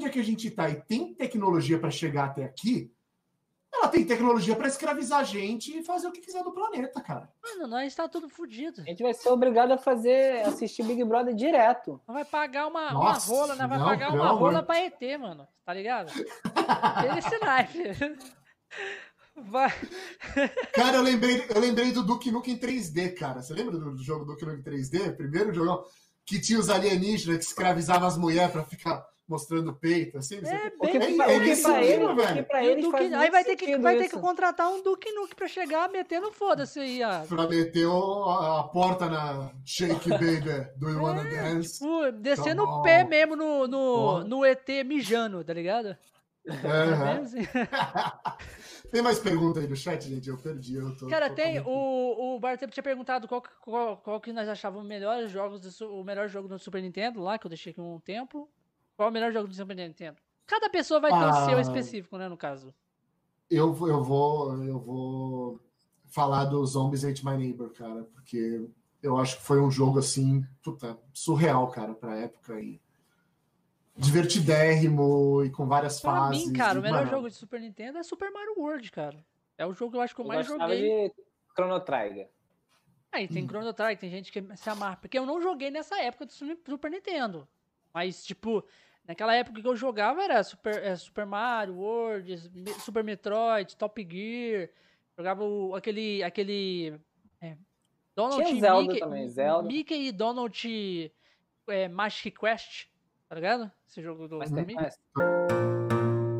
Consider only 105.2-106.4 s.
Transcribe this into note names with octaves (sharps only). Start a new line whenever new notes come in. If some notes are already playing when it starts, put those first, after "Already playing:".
Already playing: F3 A#4
A#2
A#2